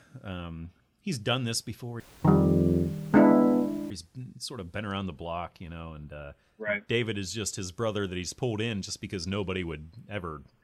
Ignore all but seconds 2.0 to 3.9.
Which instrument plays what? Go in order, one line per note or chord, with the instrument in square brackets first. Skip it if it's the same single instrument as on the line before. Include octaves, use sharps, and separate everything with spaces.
[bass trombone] F2 [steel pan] D#3 G3
[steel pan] G#3 D4 E4 [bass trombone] B3